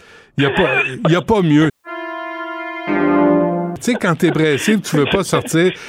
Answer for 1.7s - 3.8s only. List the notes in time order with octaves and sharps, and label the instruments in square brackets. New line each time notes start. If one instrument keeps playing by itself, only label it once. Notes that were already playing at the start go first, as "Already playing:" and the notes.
[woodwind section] E4 F4
[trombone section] E2 G3 D4 [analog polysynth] F3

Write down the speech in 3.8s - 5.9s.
Tu sais, quand t'es pressé tu veux pas sortir,